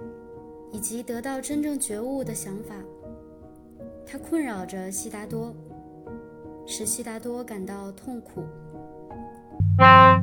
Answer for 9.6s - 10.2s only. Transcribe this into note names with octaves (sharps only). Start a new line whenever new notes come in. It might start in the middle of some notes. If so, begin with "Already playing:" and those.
Already playing: G2 D#3
F3 C4